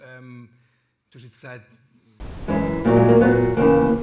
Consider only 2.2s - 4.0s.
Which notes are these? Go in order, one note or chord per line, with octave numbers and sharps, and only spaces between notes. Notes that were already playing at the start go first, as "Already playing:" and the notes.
F#2 E3 G#3
A#2 F#3 A#3
G#3
A#3
A#2 F#3 B3
D#2 C#3 E3 A#3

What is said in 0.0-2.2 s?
Ähm, du hast jetzt gesagt,